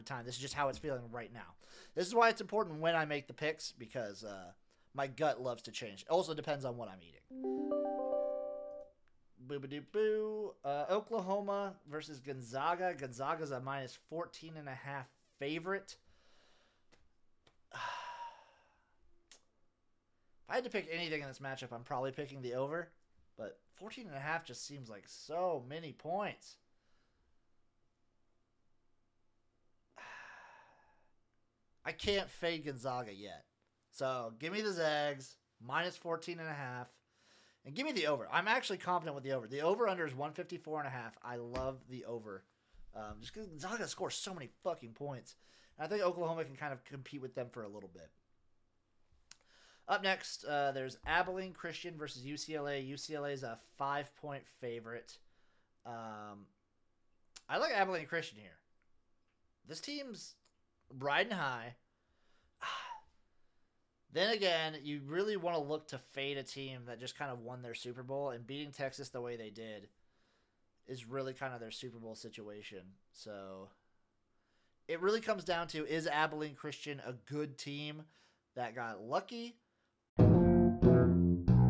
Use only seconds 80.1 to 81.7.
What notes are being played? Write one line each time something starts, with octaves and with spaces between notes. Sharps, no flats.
F1 E2 G#2 B2
F#1 F3
F2 B2 E3
F2
B1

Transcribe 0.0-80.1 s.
to time. This is just how it's feeling right now. This is why it's important when I make the picks because uh, my gut loves to change. It also depends on what I'm eating. Boo boo boo. Uh, Oklahoma versus Gonzaga. Gonzaga's a minus 14 and a half favorite. I had to pick anything in this matchup, I'm probably picking the over. But 14 and a half just seems like so many points. I can't fade Gonzaga yet. So give me the Zags, minus 14 and a half. And give me the over. I'm actually confident with the over. The over under is 154 and a half. I love the over. Um, just because Gonzaga scores so many fucking points. And I think Oklahoma can kind of compete with them for a little bit. Up next, uh, there's Abilene Christian versus UCLA. UCLA is a five point favorite. Um, I like Abilene Christian here. This team's riding high. Then again, you really want to look to fade a team that just kind of won their Super Bowl and beating Texas the way they did is really kind of their Super Bowl situation. So it really comes down to is Abilene Christian a good team that got lucky